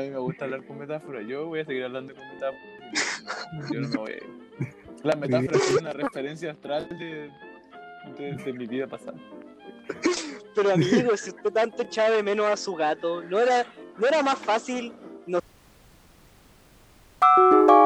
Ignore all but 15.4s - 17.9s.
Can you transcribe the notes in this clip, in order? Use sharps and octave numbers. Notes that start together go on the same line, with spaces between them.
F#5 D6 E6
F#4
D#4 G#4
D5 F5 G#5 C#6 D6